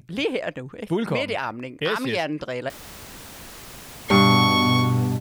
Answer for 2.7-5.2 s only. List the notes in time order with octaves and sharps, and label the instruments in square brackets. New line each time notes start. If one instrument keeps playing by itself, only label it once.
[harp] G2 [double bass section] B2 [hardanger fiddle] C#6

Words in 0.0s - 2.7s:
Lige her nu, ikke? Fuldkommen. Midt i amning. Yes, Yes, driller.